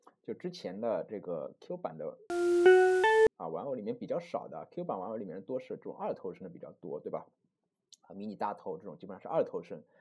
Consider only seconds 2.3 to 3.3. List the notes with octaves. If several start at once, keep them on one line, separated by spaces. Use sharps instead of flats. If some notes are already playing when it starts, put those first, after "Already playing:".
Already playing: F4
F#4
A4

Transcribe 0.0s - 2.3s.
就之前的这个 Q 版的。